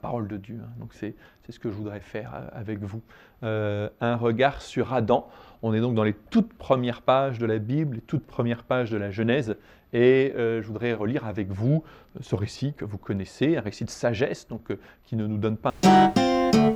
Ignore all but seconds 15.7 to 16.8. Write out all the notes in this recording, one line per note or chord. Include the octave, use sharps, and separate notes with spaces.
D3 G3 D#4 E4 F#4
C4 F4 C5
D2 A3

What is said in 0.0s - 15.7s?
parole de Dieu. Hein. Donc c'est ce que je voudrais faire avec vous. un regard sur Adam. On est donc dans les toutes premières pages de la Bible, les toutes premières pages de la Genèse, et je voudrais relire avec vous ce récit que vous connaissez, un récit de sagesse, donc qui ne nous donne pas